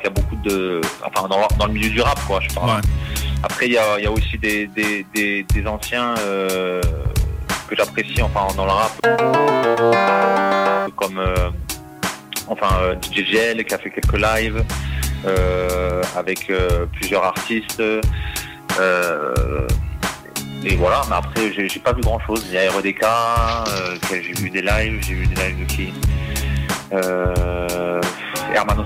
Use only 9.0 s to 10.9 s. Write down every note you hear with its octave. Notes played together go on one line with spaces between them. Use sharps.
C3 A#3
C3 A#3
D3 E4
C3 A4
A#2 A#3
A#2 A#3
G3 F4
E3
A#3
D4
F4
E3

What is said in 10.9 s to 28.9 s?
comme euh, enfin DJ Gel qui a fait quelques lives avec plusieurs artistes. Et voilà, mais après j'ai pas vu grand chose. Il y a RDK, que j'ai vu des lives, j'ai vu des lives de qui Hermano